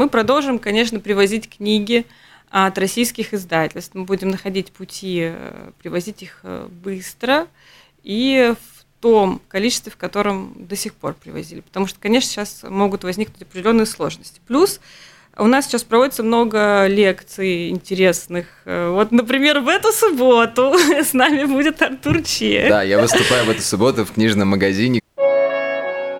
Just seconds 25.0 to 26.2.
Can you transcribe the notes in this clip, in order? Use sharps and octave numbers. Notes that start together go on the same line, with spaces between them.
C#3 E3 B3 C#5
C#5
B2 F#3 C#4 C#5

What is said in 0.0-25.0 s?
Мы продолжим, конечно, привозить книги, от российских издательств. Мы будем находить пути, э, привозить их э, быстро и в том количестве, в котором до сих пор привозили. Потому что, конечно, сейчас могут возникнуть определенные сложности. Плюс у нас сейчас проводится много лекций интересных. Э, вот, например, в эту субботу с нами будет Артур Че. Да, я выступаю в эту субботу в книжном магазине.